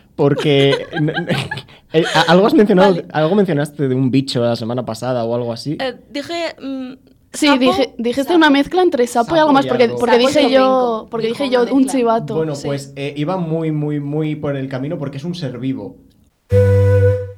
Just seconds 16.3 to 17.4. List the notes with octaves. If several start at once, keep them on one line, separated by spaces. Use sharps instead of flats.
G2 B4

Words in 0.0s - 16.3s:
Porque eh, algo has mencionado, Vale. algo mencionaste de un bicho la semana pasada o algo así. Eh, dije... mm, Sí, sapo, dije, dijiste sapo. una mezcla entre sapo, Sapo y algo más, porque, porque dije yo, porque dije yo un chivato. bueno, sí. pues eh, iba muy, muy, muy por el camino porque es un ser vivo.